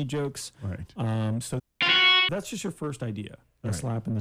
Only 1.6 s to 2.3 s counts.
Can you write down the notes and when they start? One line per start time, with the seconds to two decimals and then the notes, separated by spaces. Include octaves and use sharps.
1.83 F4
1.90 F#4